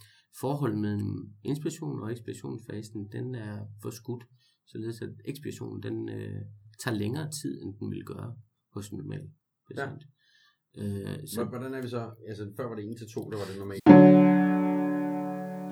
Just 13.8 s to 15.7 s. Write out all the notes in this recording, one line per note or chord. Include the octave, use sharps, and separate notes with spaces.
D3 F#3